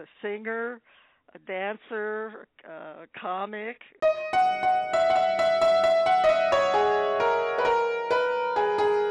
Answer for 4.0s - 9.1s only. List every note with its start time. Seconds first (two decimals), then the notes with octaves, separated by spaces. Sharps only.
4.02 D#5
4.33 F#5
4.63 F#5
4.93 E5
5.10 F#5
5.16 E5
5.39 E5
5.61 E5
5.84 E5
6.06 F#5
6.24 D#5
6.29 E5
6.52 C#5
6.74 G#4
7.20 A#4
7.58 B4
7.65 A#4
8.11 B4
8.56 G#4
8.78 G#4